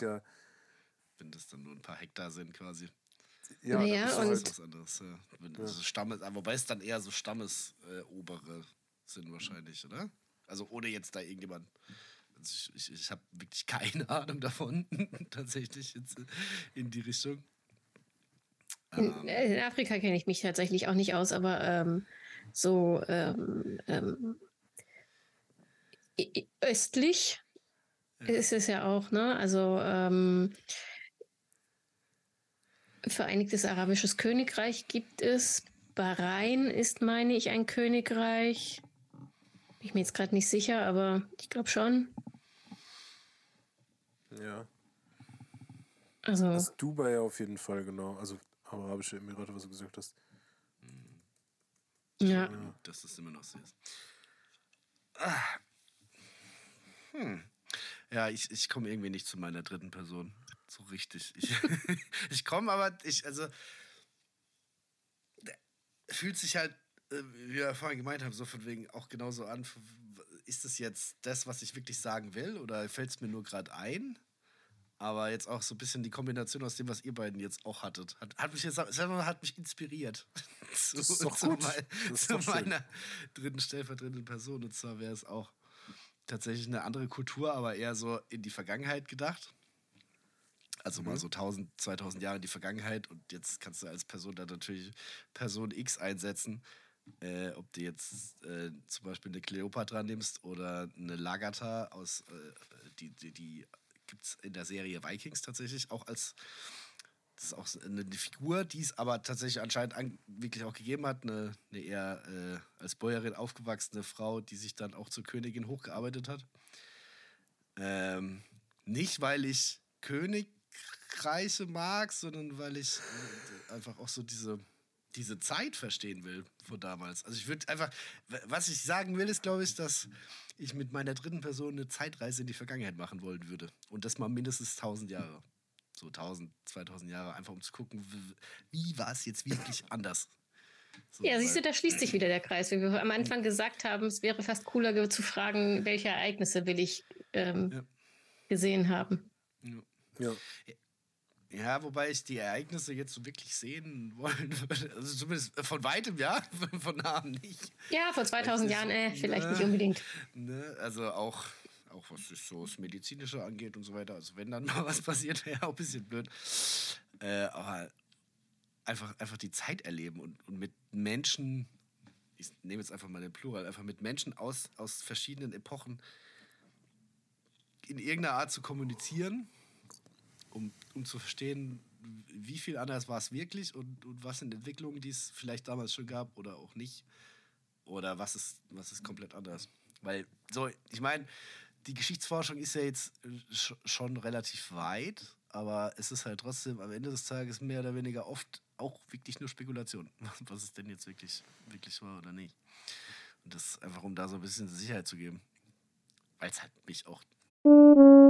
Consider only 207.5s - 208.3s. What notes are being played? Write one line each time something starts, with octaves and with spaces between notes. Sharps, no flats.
D4
C#4